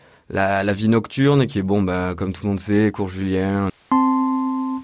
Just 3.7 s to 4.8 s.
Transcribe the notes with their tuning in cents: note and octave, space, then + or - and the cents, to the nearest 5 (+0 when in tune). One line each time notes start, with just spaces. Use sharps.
C4 +0 A5 +0 C6 -10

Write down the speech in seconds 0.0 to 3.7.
la, la vie nocturne qui est bon, bah, comme tout le monde sait, Cours Julien,